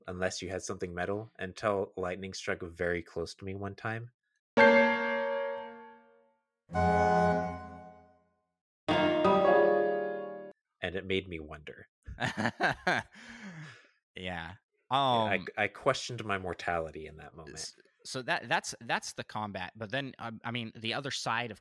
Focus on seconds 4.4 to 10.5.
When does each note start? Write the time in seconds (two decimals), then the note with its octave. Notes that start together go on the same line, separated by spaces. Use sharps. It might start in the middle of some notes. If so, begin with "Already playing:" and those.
4.57 A#3 C#5 A5 G6 C7
6.75 F2 G#3 F#5
8.88 D#3 A#3 F4
9.24 G3 D#6
9.45 F4 G#4 C#5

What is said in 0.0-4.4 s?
unless you had something metal. Until lightning struck very close to me one time,